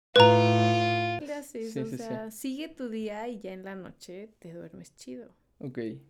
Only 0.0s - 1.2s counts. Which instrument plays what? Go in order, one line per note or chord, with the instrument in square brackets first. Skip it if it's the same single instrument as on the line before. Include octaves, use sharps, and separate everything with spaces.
[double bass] A2 [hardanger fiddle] F4 [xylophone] B4 A#5